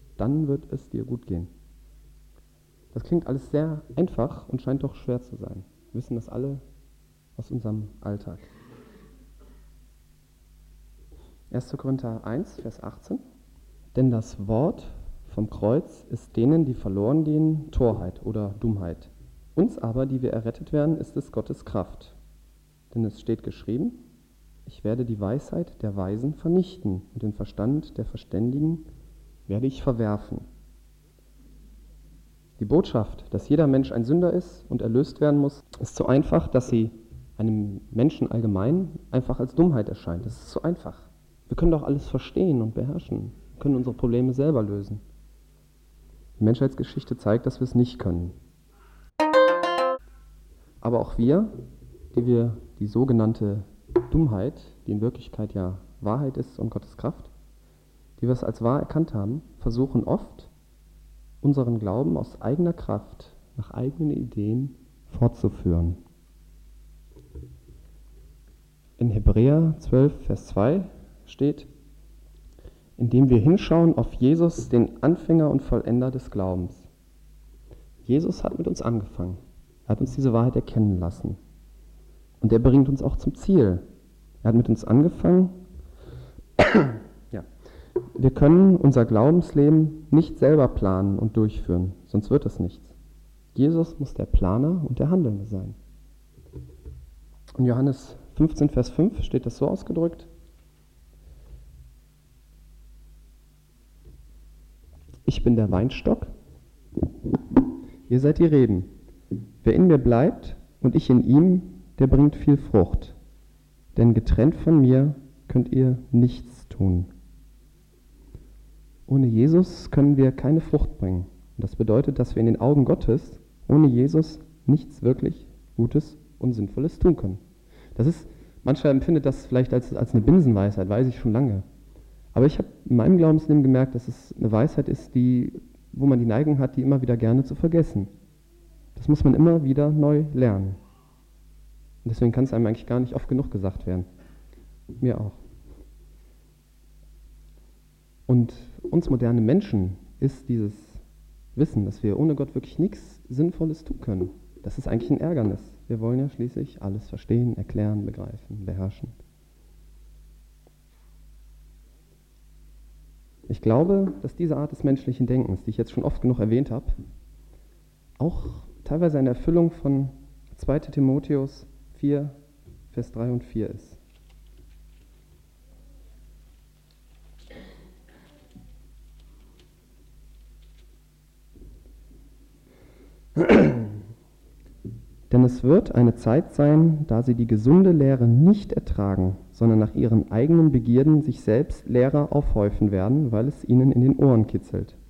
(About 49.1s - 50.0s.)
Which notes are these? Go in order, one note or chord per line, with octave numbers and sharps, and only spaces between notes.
D#4
C5
F3
F4
C4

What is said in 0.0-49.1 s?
Dann wird es dir gut gehen. Das klingt alles sehr einfach und scheint doch schwer zu sein. Wir wissen das alle aus unserem Alltag. 1. Korinther 1, Vers 18. Denn das Wort vom Kreuz ist denen, die verloren gehen, Torheit oder Dummheit. Uns aber, die wir errettet werden, ist es Gottes Kraft. Denn es steht geschrieben, ich werde die Weisheit der Weisen vernichten und den Verstand der Verständigen werde ich verwerfen. Die Botschaft, dass jeder Mensch ein Sünder ist und erlöst werden muss, ist so einfach, dass sie einem Menschen allgemein einfach als Dummheit erscheint. Das ist so einfach. Wir können doch alles verstehen und beherrschen. Wir können unsere Probleme selber lösen. Die Menschheitsgeschichte zeigt, dass wir es nicht können.